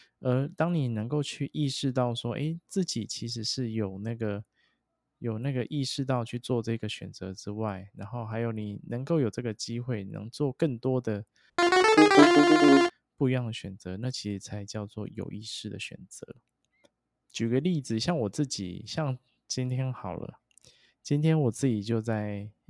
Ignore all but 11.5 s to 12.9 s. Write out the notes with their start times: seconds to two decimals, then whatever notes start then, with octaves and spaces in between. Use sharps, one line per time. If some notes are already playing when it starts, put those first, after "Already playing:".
11.58 F4
11.72 F#4
11.84 A4
11.97 D#3 G#4
12.11 G4
12.17 D3 E4
12.22 F4
12.36 D3
12.49 D#3
12.61 D3
12.68 C#3